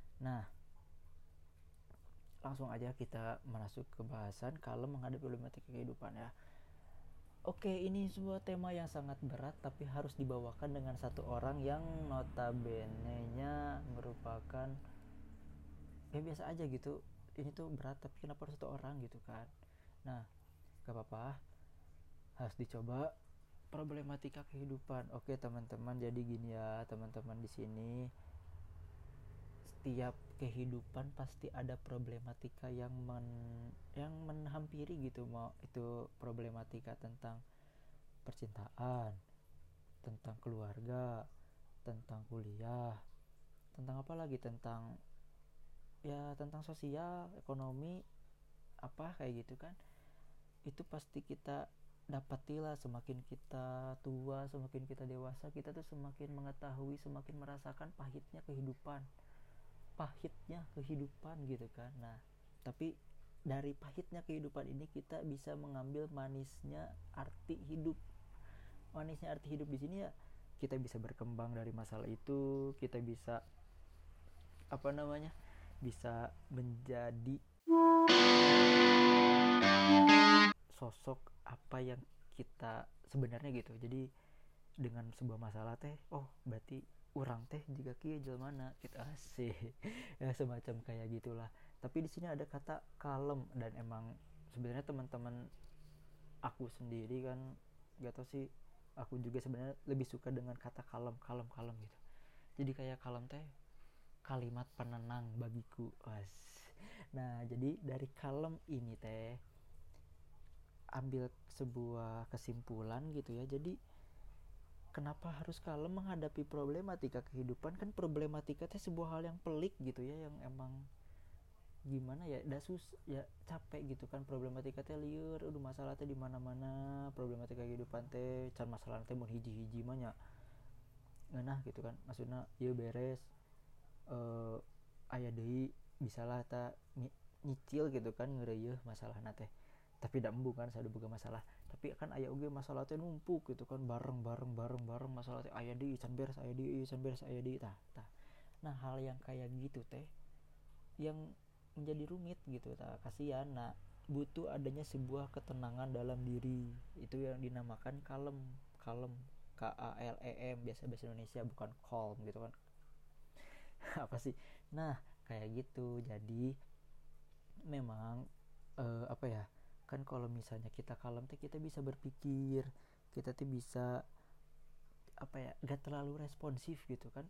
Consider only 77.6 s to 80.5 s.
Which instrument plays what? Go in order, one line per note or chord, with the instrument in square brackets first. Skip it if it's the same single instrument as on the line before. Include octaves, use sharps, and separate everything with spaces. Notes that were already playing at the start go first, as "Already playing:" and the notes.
[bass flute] E4
[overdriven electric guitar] B3 D4 [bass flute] F4
[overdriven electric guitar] G2
[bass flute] D4
[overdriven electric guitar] G#3